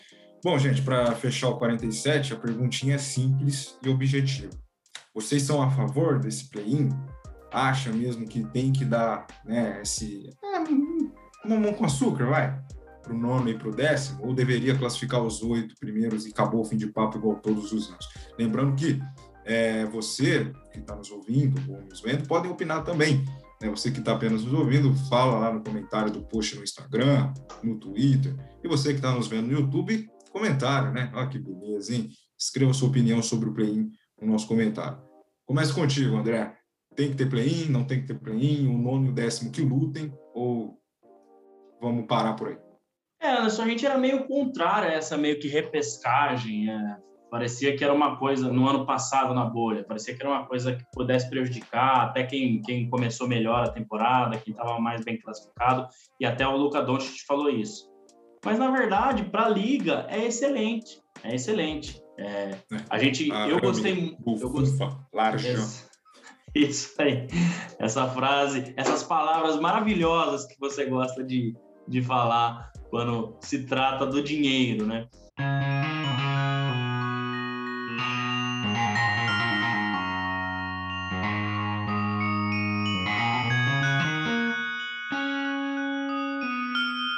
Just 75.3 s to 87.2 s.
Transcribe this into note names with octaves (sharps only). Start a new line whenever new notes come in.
C#3 G#6
C#3
D#7
D#3
C#3 F#7
B2
C#3
F#6
B2 D#7
C#6
A#6
A#6
A#2
B2 F7
F7
G#2 F7
A#2
G#2
A#2 A#6
G#2
A#2
G#2 F6
A#2
G#2
A#2 F6
G#2
F#2 C#6
C#6
A#6
F7
F#2
G#2 C#6
C#6
G#2 D#6
C#7
D#7
F#7
F#2
G#2
A#2 C#7
B2
A#2
B2 G#6
C#3
C#3 F#6
F3
D#3
C#7
A#3
G#6
F#7
C#4 F#6
F#6
F#6
D#6
B3 D#7
F6